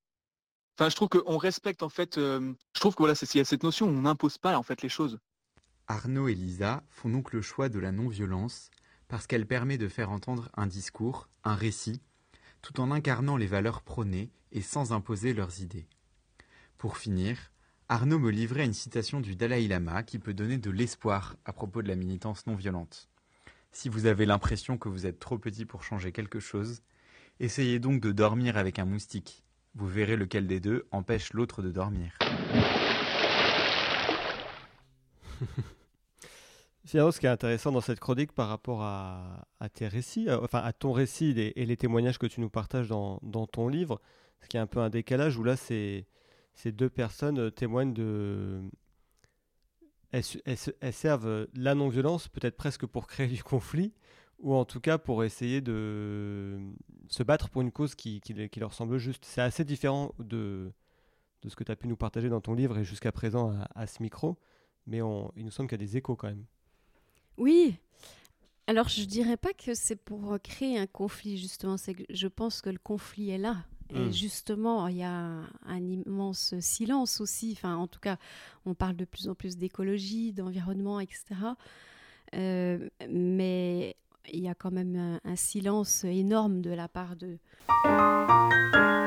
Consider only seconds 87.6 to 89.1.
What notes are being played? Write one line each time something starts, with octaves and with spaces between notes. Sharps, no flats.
A#5 D6
G#3 D4
C6 D#6
A#2 A#5 D6
G6 A#6
G#3 D4 F6 G#6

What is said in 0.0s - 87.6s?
Enfin, je trouve qu'on respecte, en fait, je trouve que voilà, c'est, y a cette notion, on n'impose pas, en fait, les choses. Arnaud et Lisa font donc le choix de la non-violence parce qu'elle permet de faire entendre un discours, un récit, tout en incarnant les valeurs prônées et sans imposer leurs idées. Pour finir, Arnaud me livrait une citation du Dalai Lama qui peut donner de l'espoir à propos de la militance non violente. Si vous avez l'impression que vous êtes trop petit pour changer quelque chose, essayez donc de dormir avec un moustique. Vous verrez lequel des deux empêche l'autre de dormir. Finalement, ce qui est intéressant dans cette chronique par rapport à, tes récits, euh, enfin à ton récit et, les témoignages que tu nous partages dans, ton livre, ce qui est un peu un décalage où là, ces, deux personnes euh, témoignent de. Elles, servent la non-violence peut-être presque pour créer du conflit, ou en tout cas pour essayer de se battre pour une cause qui, leur semble juste. C'est assez différent de ce que tu as pu nous partager dans ton livre et jusqu'à présent à, ce micro, mais il nous semble qu'il y a des échos quand même. Oui. Alors, je dirais pas que c'est pour créer un conflit, justement. C'est que je pense que le conflit est là. Et hmm. justement, il y a un, immense silence aussi. Enfin, en tout cas, on parle de plus en plus d'écologie, d'environnement, etc. Euh, mais il y a quand même un, silence énorme de la part de